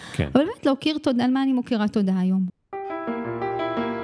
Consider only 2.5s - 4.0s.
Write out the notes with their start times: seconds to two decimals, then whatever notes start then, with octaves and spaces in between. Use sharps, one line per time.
2.73 G4
2.90 E4
3.07 A#3
3.24 A#2
3.42 G4
3.59 E4
3.77 A#3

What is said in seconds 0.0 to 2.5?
כן. אבל באמת להכיר תודה, על מה אני מוקירה תודה היום.